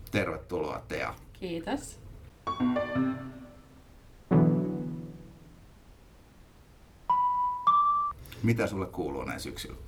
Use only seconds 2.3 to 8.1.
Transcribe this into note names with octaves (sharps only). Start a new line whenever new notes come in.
C#6
B1
D5
C3
B2 D3 E3 F#3 B3
B5
D6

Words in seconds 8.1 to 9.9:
Mitä sulle kuuluu näin syksyllä?